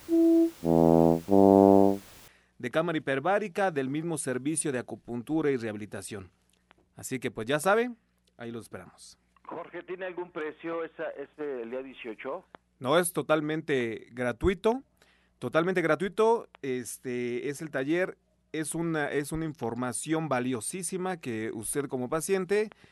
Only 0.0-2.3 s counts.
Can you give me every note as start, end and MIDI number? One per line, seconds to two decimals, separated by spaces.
0.10 0.44 64
0.64 1.13 40
1.31 1.92 43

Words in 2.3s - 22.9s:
de cámara hiperbárica, del mismo servicio de acupuntura y rehabilitación. Así que pues ya saben, ahí los esperamos. Jorge, ¿tiene algún precio esa, ese el día 18? No, es totalmente gratuito, totalmente gratuito. Este es el taller es una, es una información valiosísima que usted como paciente